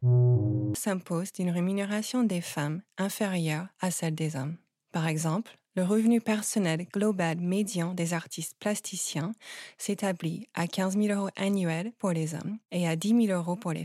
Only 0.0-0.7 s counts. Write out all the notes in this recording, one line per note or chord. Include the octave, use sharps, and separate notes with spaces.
B2
G#2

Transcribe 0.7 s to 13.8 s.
s'impose d'une rémunération des femmes inférieure à celle des hommes. Par exemple, le revenu personnel global médian des artistes plasticiens s'établit à 15 000 euros annuels pour les hommes et à 10 000 euros pour les